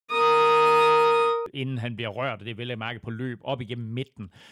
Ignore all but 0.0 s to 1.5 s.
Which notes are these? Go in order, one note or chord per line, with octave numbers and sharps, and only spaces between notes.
A#4 D#6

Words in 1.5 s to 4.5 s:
inden han bliver rørt, og det er vel at mærke på løb op igennem midten.